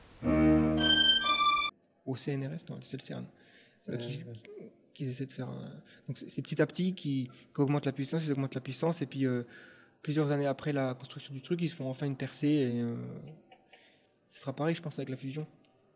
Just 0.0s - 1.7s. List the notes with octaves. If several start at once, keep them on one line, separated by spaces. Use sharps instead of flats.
D#2
G6
D6